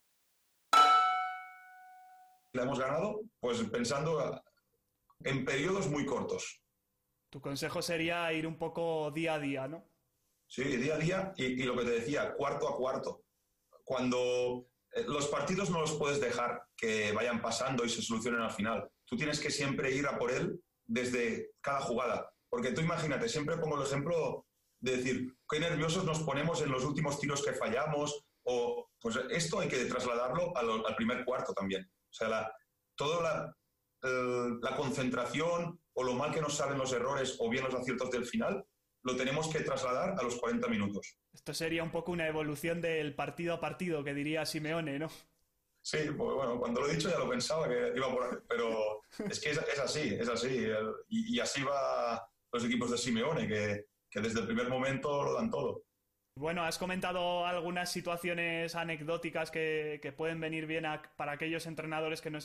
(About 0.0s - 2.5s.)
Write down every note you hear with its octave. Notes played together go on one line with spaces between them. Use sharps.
F#5 E6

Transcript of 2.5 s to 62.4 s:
la hemos ganado, pues pensando en periodos muy cortos. Tu consejo sería ir un poco día a día, ¿no? Sí, día a día y, lo que te decía, cuarto a cuarto. cuando eh, los partidos no los puedes dejar que vayan pasando y se solucionen al final. Tú tienes que siempre ir a por él desde cada jugada. Porque tú imagínate, siempre pongo el ejemplo de decir, qué nerviosos nos ponemos en los últimos tiros que fallamos, o pues esto hay que trasladarlo al, primer cuarto también. O sea, la, toda la, la concentración o lo mal que nos saben los errores o bien los aciertos del final, lo tenemos que trasladar a los 40 minutos. Esto sería un poco una evolución del partido a partido, que diría Simeone, ¿no? Sí, pues bueno, cuando lo he dicho ya lo pensaba que iba por ahí, pero es que es, así, es así. Y, así va los equipos de Simeone, que, desde el primer momento lo dan todo. Bueno, has comentado algunas situaciones anecdóticas que, pueden venir bien para aquellos entrenadores que nos